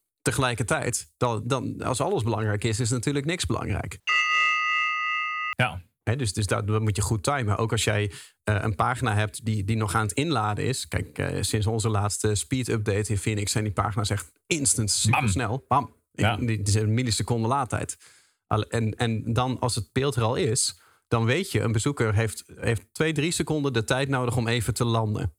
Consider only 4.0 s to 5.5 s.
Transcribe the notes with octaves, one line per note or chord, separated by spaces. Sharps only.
D#6 B6 C7 E7 F7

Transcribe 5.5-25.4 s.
Ja dus dus dat, moet je goed timen. Ook als jij uh, een pagina hebt die, die nog aan het inladen is. Kijk, uh, sinds onze laatste speed update in Phoenix zijn die pagina's echt instant super snel. Bam. Ja. Die, die zijn een milliseconde laadtijd. En, en dan als het beeld er al is, dan weet je, een bezoeker heeft, heeft twee, drie seconden de tijd nodig om even te landen.